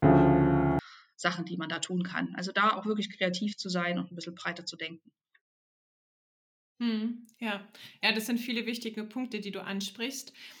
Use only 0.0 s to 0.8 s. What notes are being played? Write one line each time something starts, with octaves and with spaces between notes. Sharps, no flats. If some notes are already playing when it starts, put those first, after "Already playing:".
D2 C#3 F3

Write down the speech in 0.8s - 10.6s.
Sachen, die man da tun kann. Also da auch wirklich kreativ zu sein und ein bisschen breiter zu denken. Hm, ja. ja, das sind viele wichtige Punkte, die du ansprichst.